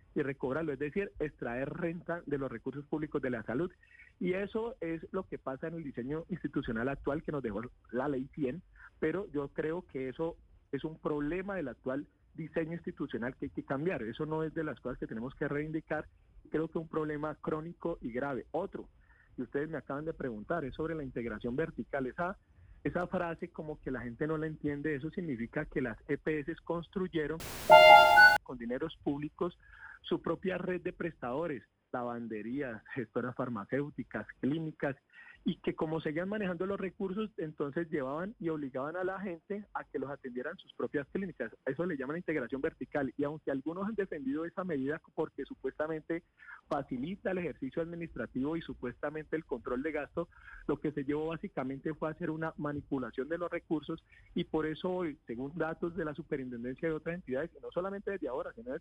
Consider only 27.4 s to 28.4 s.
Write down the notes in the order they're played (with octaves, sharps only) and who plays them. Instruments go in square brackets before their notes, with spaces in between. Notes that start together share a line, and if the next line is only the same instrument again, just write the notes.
[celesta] D#5 A5 [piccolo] F5
[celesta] G#5
[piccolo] F#6